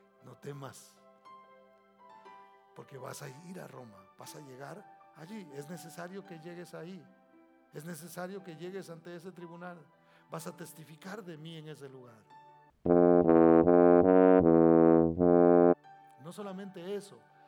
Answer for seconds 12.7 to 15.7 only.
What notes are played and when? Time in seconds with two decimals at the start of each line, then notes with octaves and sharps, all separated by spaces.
12.86 F2
13.24 E2
13.64 F2
14.03 F#2
14.42 E2
15.19 F2